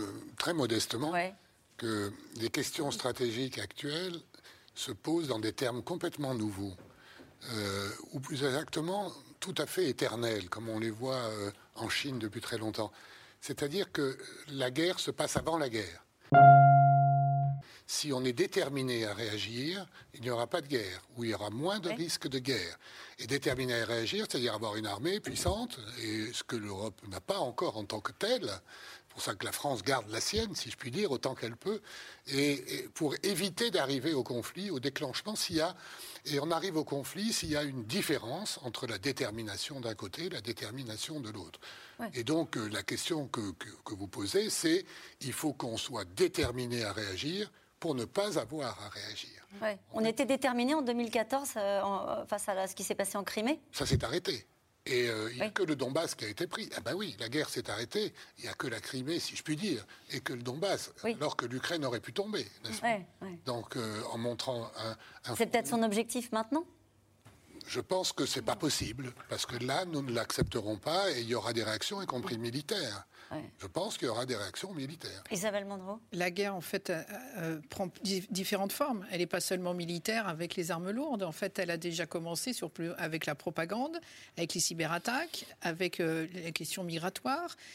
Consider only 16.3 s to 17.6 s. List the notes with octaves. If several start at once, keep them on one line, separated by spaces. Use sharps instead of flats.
C#3 F5